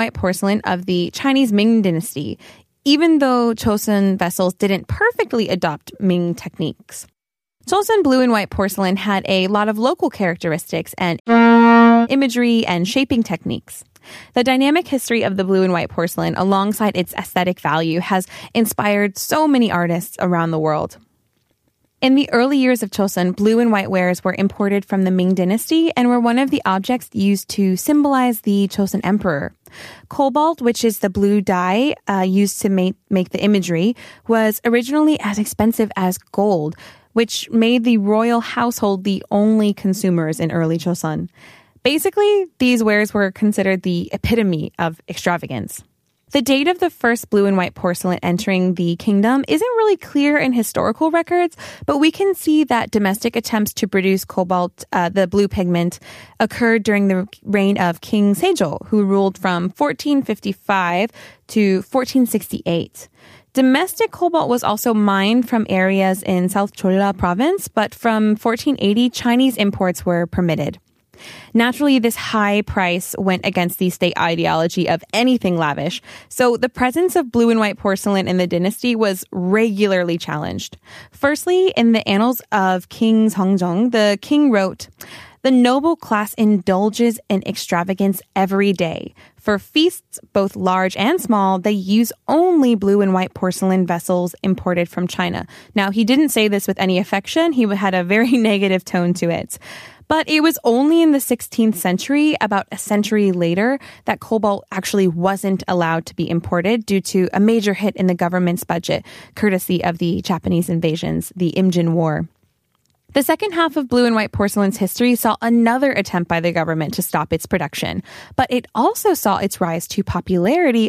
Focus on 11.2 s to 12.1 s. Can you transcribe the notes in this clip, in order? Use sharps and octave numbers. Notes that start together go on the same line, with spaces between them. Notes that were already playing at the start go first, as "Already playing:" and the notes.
A#3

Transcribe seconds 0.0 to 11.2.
white porcelain of the Chinese Ming dynasty, even though Joseon vessels didn't perfectly adopt Ming techniques. Joseon blue and white porcelain had a lot of local characteristics and